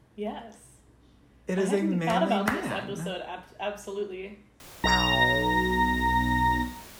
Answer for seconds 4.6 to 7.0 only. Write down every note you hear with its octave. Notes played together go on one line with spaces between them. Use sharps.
B1 A#5 A#6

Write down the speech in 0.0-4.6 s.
Yes. It I is a hadn't thought about man. this episode. Ab- absolutely.